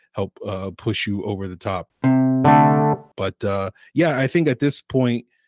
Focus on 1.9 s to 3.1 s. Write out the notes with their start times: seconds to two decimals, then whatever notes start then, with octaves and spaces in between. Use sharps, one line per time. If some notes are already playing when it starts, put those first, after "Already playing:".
2.04 C3
2.44 D3 A3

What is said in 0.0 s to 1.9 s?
help uh, push you over the top.